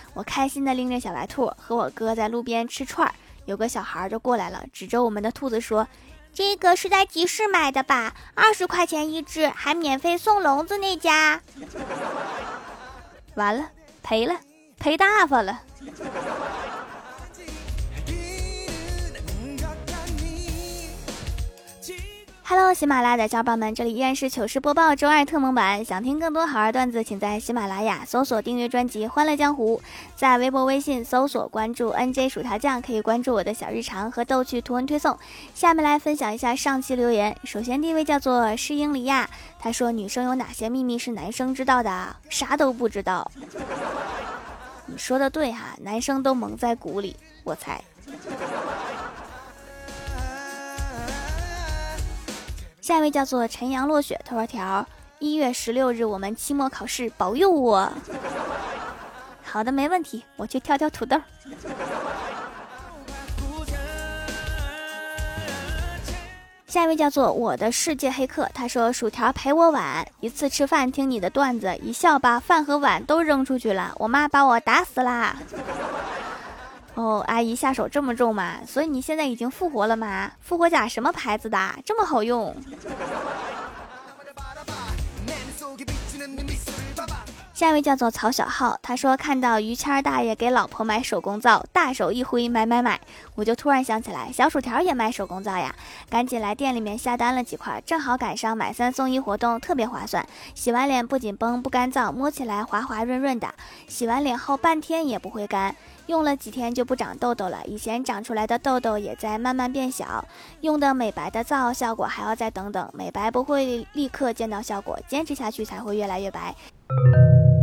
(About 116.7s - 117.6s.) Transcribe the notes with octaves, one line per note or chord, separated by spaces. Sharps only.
C3
B2
F#2
D#3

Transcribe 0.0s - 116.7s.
我开心的拎着小白兔和我哥在路边吃串，有个小孩就过来了，指着我们的兔子说。这个是在集市买的吧？二十块钱一只，还免费送笼子那家。完了，赔了，赔大发了。Hello，喜马拉雅的小伙伴们，这里依然是糗事播报周二特蒙版。想听更多好玩段子，请在喜马拉雅搜索订阅专辑《欢乐江湖》，在微博、微信搜索关注 NJ 薯条酱，可以关注我的小日常和逗趣图文推送。下面来分享一下上期留言。首先第一位叫做诗英里亚，他说：“女生有哪些秘密是男生知道的？啥都不知道。”你说的对哈，男生都蒙在鼓里，我猜。下一位叫做晨阳落雪，他说：“条一月十六日我们期末考试，保佑我。”好的，没问题，我去挑挑土豆。下一位叫做我的世界黑客，他说：“薯条陪我碗，一次吃饭听你的段子，一笑把饭和碗都扔出去了，我妈把我打死啦。”哦，阿姨下手这么重吗？所以你现在已经复活了吗？复活甲什么牌子的？这么好用？下一位叫做曹小浩，他说看到于谦大爷给老婆买手工皂，大手一挥买买买，我就突然想起来，小薯条也卖手工皂呀，赶紧来店里面下单了几块，正好赶上买三送一活动，特别划算。洗完脸不紧绷不干燥，摸起来滑滑润润的，洗完脸后半天也不会干。用了几天就不长痘痘了，以前长出来的痘痘也在慢慢变小。用的美白的皂效果还要再等等，美白不会立刻见到效果，坚持下去才会越来越白。